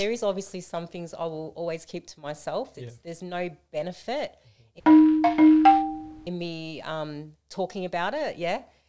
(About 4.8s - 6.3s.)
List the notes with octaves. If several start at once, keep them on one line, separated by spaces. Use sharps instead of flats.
D#4
F5
D#4
G5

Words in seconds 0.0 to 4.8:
There is obviously some things I will always keep to myself. Yeah. There's no benefit mm-hmm.